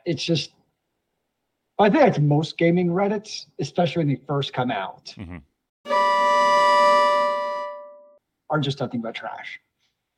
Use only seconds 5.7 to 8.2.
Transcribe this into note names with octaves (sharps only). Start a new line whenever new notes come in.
D5 B5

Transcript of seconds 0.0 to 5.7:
It's just, I think it's most gaming Reddits, especially when they first come out, hmm